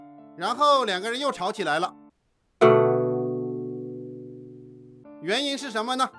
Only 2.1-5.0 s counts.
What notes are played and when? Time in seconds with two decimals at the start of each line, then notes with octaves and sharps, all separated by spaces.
2.61 B2 D3 A3 F#5